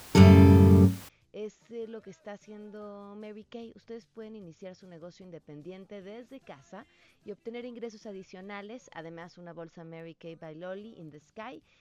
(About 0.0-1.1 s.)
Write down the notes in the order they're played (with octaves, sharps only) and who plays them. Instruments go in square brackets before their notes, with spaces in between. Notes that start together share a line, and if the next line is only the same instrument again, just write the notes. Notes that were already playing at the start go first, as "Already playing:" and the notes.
[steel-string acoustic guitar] F#2 A2 C#3 G3 A4